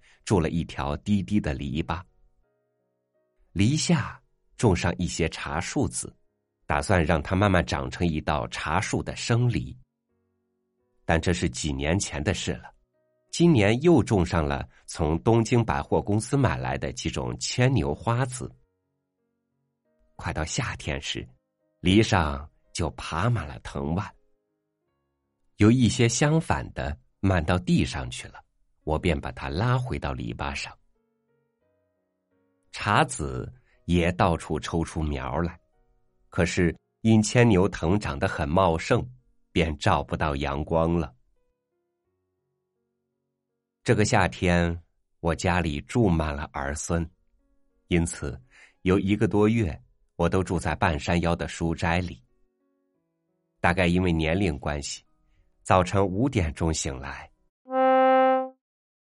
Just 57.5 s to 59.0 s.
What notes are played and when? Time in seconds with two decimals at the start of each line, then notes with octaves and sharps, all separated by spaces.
57.68 C4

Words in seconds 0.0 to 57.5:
筑了一条低低的篱笆，篱下种上一些茶树子，打算让它慢慢长成一道茶树的生篱。但这是几年前的事了，今年又种上了从东京百货公司买来的几种牵牛花籽。快到夏天时，篱上就爬满了藤蔓，有一些相反的漫到地上去了，我便把它拉回到篱笆上。茶籽也到处抽出苗来，可是因牵牛藤长得很茂盛。便照不到阳光了。这个夏天，我家里住满了儿孙，因此有一个多月，我都住在半山腰的书斋里。大概因为年龄关系，早晨五点钟醒来，